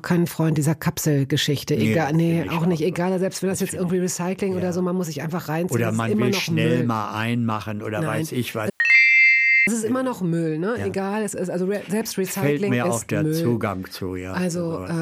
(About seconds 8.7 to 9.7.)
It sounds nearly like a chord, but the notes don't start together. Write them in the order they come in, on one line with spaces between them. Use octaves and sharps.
A#6 E7 C7 D7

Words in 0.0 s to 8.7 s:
kein Freund dieser Kapselgeschichte. Egal, nee, auch nicht. auch. Egal, selbst wenn das jetzt irgendwie Recycling oder so, man muss sich einfach reinziehen. Oder man will schnell Müll. mal einmachen oder Nein, weiß ich was.